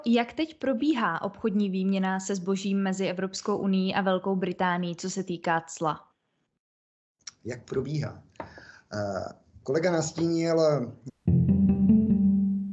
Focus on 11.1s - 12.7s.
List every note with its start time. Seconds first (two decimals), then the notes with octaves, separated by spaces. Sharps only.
11.27 F2 C3 F3
11.49 G3
11.69 G3
11.89 A3
12.10 G3